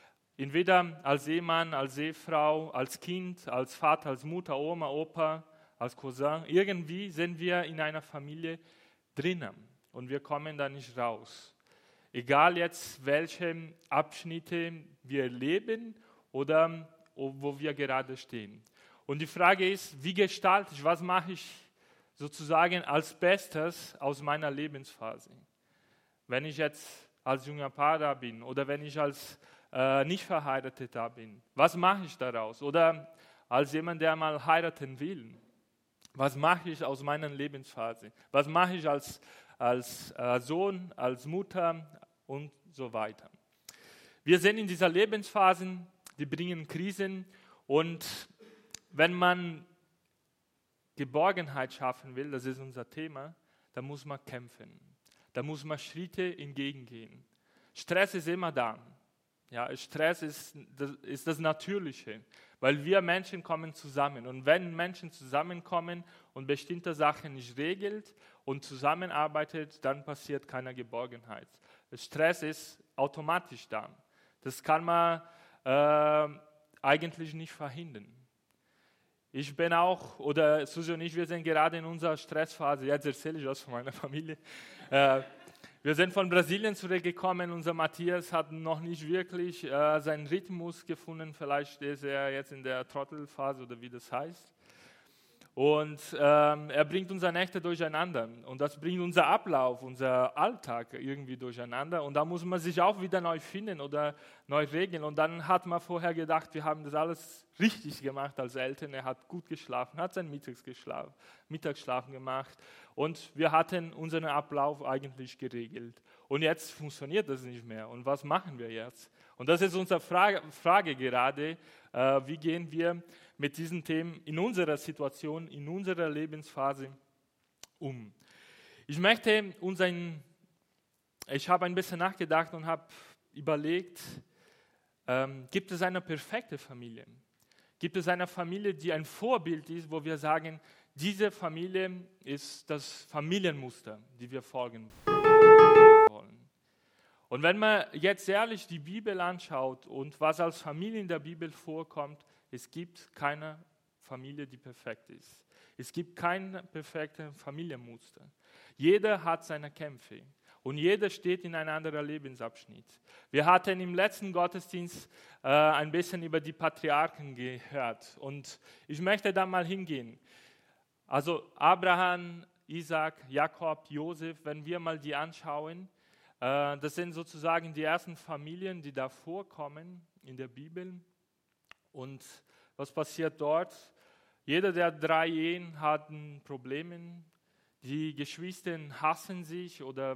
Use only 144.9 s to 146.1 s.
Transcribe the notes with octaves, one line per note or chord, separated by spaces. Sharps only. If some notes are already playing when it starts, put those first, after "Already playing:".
G#4
A4
A4
G#4
A4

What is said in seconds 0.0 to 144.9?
Entweder als Ehemann, als Ehefrau, als Kind, als Vater, als Mutter, Oma, Opa, als Cousin. Irgendwie sind wir in einer Familie drinnen und wir kommen da nicht raus. Egal jetzt, welche Abschnitte wir leben oder wo wir gerade stehen. Und die Frage ist, wie gestalte ich, was mache ich sozusagen als Bestes aus meiner Lebensphase. Wenn ich jetzt als junger Paar da bin oder wenn ich als äh, nicht verheirateter bin, was mache ich daraus? Oder als jemand, der mal heiraten will, was mache ich aus meiner Lebensphase? Was mache ich als, als äh, Sohn, als Mutter und so weiter? Wir sind in dieser Lebensphasen, die bringen Krisen und wenn man Geborgenheit schaffen will, das ist unser Thema, da muss man kämpfen. Da muss man Schritte entgegengehen. Stress ist immer da. Ja, Stress ist das, ist das Natürliche, weil wir Menschen kommen zusammen. Und wenn Menschen zusammenkommen und bestimmte Sachen nicht regelt und zusammenarbeitet, dann passiert keine Geborgenheit. Stress ist automatisch da. Das kann man äh, eigentlich nicht verhindern. Ich bin auch, oder Susi und ich, wir sind gerade in unserer Stressphase. Jetzt erzähle ich was von meiner Familie. Äh, wir sind von Brasilien zurückgekommen. Unser Matthias hat noch nicht wirklich äh, seinen Rhythmus gefunden. Vielleicht ist er jetzt in der Trottelphase oder wie das heißt. Und ähm, er bringt unsere Nächte durcheinander. Und das bringt unser Ablauf, unser Alltag irgendwie durcheinander. Und da muss man sich auch wieder neu finden oder neu regeln. Und dann hat man vorher gedacht, wir haben das alles richtig gemacht als Eltern. Er hat gut geschlafen, hat seinen Mittagsschlaf, Mittagsschlafen gemacht. Und wir hatten unseren Ablauf eigentlich geregelt. Und jetzt funktioniert das nicht mehr. Und was machen wir jetzt? Und das ist unsere Frage, Frage gerade. Äh, wie gehen wir mit diesen Themen in unserer Situation, in unserer Lebensphase um? Ich möchte uns ein, ich habe ein bisschen nachgedacht und habe überlegt, ähm, gibt es eine perfekte Familie? Gibt es eine Familie, die ein Vorbild ist, wo wir sagen, diese Familie ist das Familienmuster, die wir folgen